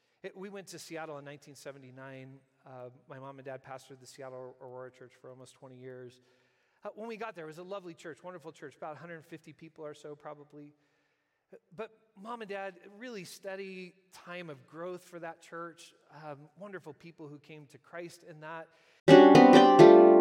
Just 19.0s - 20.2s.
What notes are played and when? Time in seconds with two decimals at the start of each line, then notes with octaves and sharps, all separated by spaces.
19.08 G3 C#4 D4 F#4
19.35 B3 C4 B4
19.53 G4 C5 D5 G5
19.79 G3 A3 F4